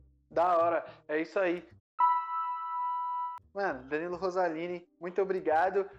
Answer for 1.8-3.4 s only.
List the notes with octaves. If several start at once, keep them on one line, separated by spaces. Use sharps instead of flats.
B5 E6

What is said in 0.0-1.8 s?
Da hora. É isso aí.